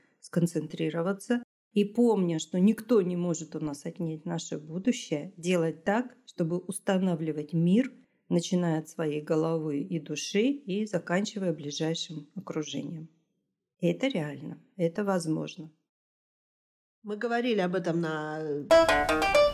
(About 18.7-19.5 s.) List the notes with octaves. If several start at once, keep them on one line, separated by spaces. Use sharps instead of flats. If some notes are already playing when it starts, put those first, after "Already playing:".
E4
D3
D#3
G4
D5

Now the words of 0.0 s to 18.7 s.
сконцентрироваться и помня, что никто не может у нас отнять наше будущее, делать так, чтобы устанавливать мир, начиная от своей головы и души и заканчивая ближайшим окружением. Это реально, это возможно. Мы говорили об этом на